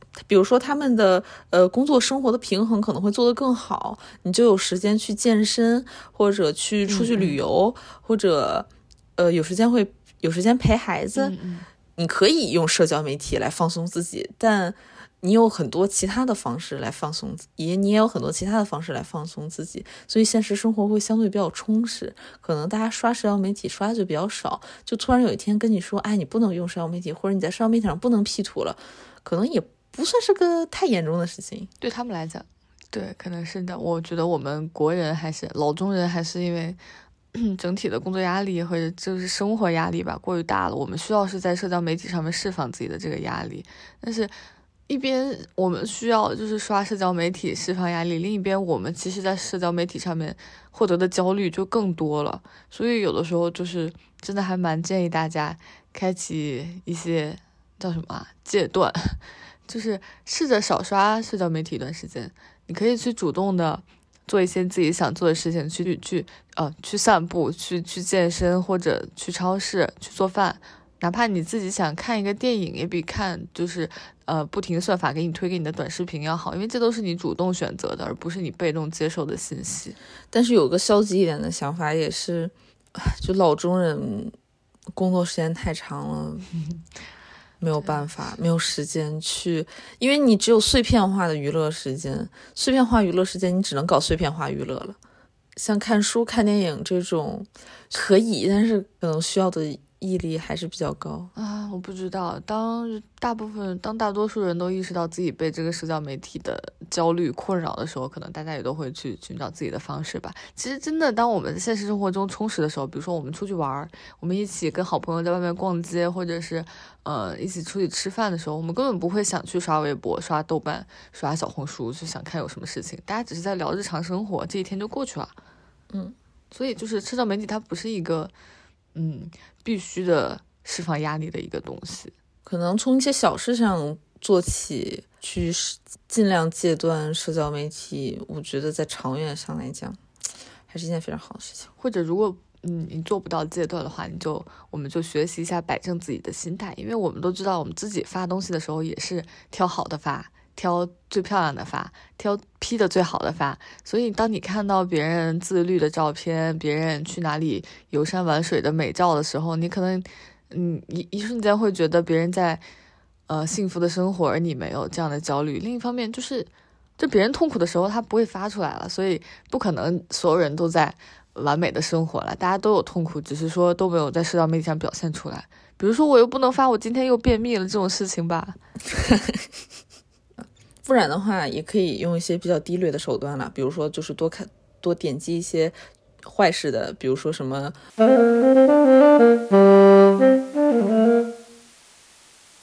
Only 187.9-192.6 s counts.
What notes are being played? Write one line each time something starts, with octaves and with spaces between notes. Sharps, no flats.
A3
C4
A#3
C4
C4
D4
C4
D4
A#3
G3
C4
D4
A#3
G3
A3
A#3